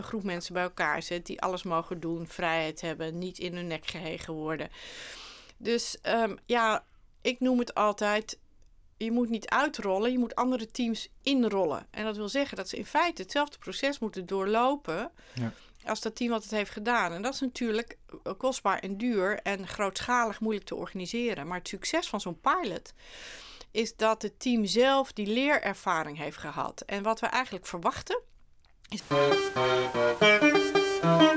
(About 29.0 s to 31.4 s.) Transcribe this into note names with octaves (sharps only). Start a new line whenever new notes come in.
C#3
G4
B2
A#2
G#3
D4
G4
G4
E3
D#4